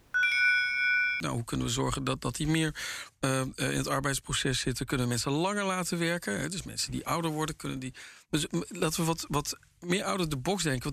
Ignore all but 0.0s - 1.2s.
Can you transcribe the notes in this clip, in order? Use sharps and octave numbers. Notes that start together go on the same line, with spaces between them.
F#6
D7
C#7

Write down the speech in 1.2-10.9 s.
Nou, hoe kunnen we zorgen dat, dat die meer in het arbeidsproces zitten? Kunnen we mensen langer laten werken? Hè? Dus mensen die ouder worden, kunnen die. Dus laten we wat, wat meer out of the box denken.